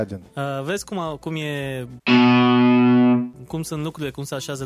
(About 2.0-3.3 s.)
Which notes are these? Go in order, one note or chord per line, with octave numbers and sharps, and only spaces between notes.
B2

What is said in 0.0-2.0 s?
agenda. Uh, vezi cum, a, cum, e,